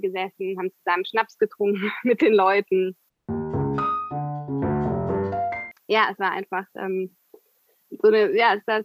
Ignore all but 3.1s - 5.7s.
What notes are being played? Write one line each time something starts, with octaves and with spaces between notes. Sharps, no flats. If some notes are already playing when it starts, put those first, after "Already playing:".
D#2
C#2
D#6
D3
C#3
D2
F1
G2
F5
C7